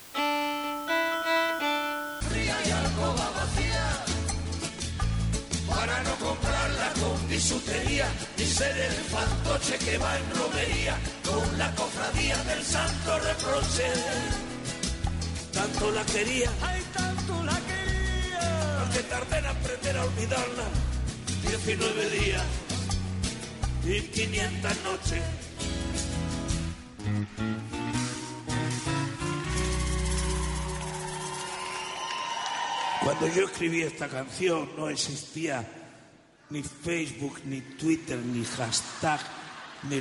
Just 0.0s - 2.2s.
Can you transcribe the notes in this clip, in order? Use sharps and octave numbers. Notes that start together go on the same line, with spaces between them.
D4 E6
E4 F#6
E6
E4
E6
D4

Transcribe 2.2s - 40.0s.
fría y alcoba vacía. para no comprarla con bisutería, ni ser el fantoche que va en romería con la cofradía del santo reproche. Tanto la quería, ay, tanto la quería, que tardé en aprender a olvidarla. 19 días y 500 noches. Cuando yo escribí esta canción no existía ni Facebook, ni Twitter, ni hashtag, ni